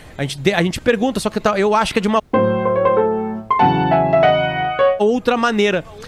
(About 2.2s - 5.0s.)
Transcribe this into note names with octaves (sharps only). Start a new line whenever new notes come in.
A2 F#3 C5
C5
C#5
C5
A4
C6
E2 C#3 F#3 F#5 A5
E5 G#5
E5
D#5 F#5
C#5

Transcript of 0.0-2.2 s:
A gente, de- a gente pergunta, só que tá- eu acho que é de uma